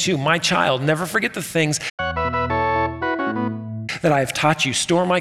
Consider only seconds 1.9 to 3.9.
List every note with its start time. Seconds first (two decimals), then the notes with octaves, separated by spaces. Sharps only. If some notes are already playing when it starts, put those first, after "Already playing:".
1.99 E2 C#5 F#5
2.16 B4 E5
2.25 B2
2.33 B4 E5
2.50 E4 A4 C#5
2.76 E4
3.02 E4 F#4 B4
3.19 C#4 F#4
3.27 A2
3.36 B3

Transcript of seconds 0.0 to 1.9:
2. My child, never forget the things